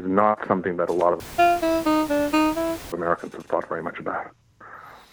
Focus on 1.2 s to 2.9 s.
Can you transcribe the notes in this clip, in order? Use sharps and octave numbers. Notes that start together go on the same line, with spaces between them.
F4
E4
D#4
D4
D#4
E4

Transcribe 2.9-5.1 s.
Americans have thought very much about.